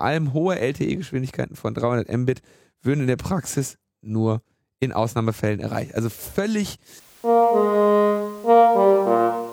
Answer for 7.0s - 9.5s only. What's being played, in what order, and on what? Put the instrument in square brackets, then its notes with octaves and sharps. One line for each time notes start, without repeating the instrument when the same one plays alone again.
[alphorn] A#3
G#3
A#3
G3
A#2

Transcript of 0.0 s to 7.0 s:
allem hohe LTE-Geschwindigkeiten von 300 Mbit würden in der Praxis nur in Ausnahmefällen erreicht. Also völlig,